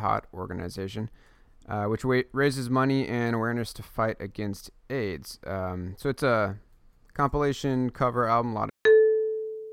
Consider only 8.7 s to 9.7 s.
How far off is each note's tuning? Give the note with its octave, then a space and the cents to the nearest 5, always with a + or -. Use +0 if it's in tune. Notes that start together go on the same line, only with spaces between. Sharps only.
A4 -10